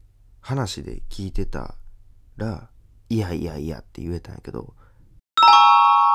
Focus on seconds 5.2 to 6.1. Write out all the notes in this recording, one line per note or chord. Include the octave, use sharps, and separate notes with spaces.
E6
A#5
G#5
C#6